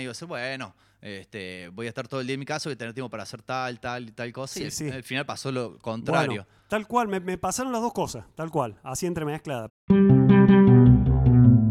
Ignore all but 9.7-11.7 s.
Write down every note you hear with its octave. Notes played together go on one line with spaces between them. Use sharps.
G3
C3
G3
G3
B2
C2
C2
B2
A2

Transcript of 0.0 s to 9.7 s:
iba a ser, bueno, este, voy a estar todo el día en mi casa, voy a tener tiempo para hacer tal, tal y tal cosa. y Sí, al, sí. al final pasó lo contrario. Bueno, tal cual, me, me pasaron las dos cosas, tal cual, así entremezcladas.